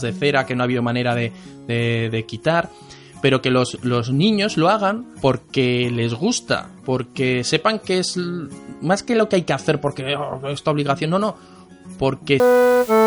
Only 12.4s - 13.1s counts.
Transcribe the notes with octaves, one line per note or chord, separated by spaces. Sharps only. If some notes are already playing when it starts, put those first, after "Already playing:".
Already playing: B3 B4
A3 A4